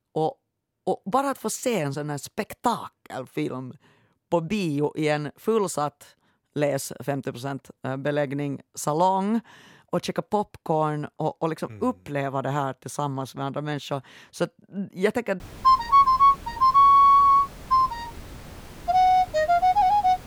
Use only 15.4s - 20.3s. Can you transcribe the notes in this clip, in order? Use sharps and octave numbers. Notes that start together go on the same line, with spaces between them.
C6
A#5
C#6
C6
C#6
A#5
C6
C#6
C6
A#5
F5
F#5
D#5
F5
F#5
G#5
F#5
G#5
F#5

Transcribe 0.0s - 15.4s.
och, och bara att få se en sån här spektakelfilm på bio i en fullsatt, läs 50% beläggning, salong och käka popcorn och, och liksom uppleva det här tillsammans med andra människor. Så jag tänker att